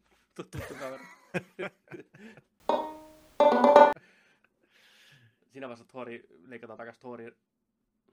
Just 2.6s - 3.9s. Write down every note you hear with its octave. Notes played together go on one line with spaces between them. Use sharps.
D#4
D4
B3
D4
D4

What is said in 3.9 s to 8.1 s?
Siinä vaiheessa Thori, leikataan takaisin Thori,